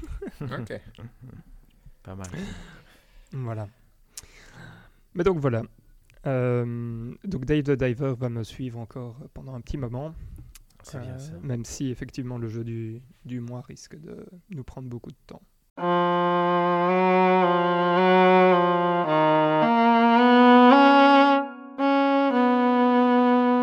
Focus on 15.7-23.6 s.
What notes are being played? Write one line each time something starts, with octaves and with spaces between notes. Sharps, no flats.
F3
F#3
F3
F#3
F3
D#3
A#3
B3
C#4
C#4
B3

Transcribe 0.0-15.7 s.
Ok. Pas mal. voilà. Mais donc voilà. Euh, donc Dave the Diver va me suivre encore pendant un petit moment. C'est bien Euh, ça. Même si effectivement le jeu du, du mois risque de nous prendre beaucoup de temps.